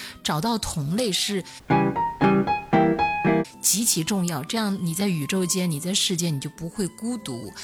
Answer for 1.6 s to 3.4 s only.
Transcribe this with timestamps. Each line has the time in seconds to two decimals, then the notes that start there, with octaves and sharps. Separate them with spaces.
1.70 C#3 E3 G3 G#5
1.96 A#5
2.21 C#3 E3 G3 G#5
2.47 G#5
2.73 E3 G3 A#3 E4 G5
2.99 G#5
3.25 E3 G3 A#3 E4